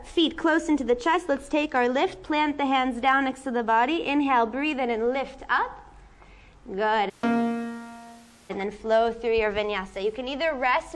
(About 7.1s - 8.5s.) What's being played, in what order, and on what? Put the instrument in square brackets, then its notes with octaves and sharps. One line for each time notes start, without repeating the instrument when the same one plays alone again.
[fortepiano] A#3